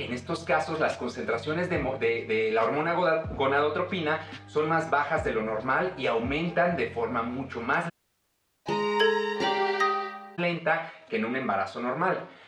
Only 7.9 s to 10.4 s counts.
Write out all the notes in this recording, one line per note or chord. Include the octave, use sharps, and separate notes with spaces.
G#3 A#5
A4 G#6 F#7
G4 D5 F5 A#5
D#6 A#6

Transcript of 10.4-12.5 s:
lenta que en un embarazo normal.